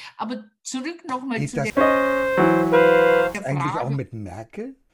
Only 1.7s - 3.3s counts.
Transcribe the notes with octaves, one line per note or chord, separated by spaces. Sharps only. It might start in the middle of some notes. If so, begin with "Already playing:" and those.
C#4 C5 D#5
E3 F#3
B4 C5 F5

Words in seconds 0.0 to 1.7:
Aber zurück nochmal zu der Frage.